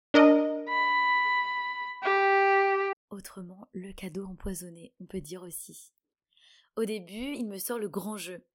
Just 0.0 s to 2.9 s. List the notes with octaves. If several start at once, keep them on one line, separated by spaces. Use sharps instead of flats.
D4 A#4 D#5
B5
G4